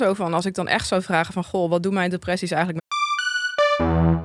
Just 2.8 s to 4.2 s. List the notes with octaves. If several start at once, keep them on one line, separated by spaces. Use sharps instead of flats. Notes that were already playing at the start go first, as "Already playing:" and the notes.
D6
F#6
D5
E2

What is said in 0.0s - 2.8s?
Zo van als ik dan echt zou vragen van, goh, wat doen mijn depressies eigenlijk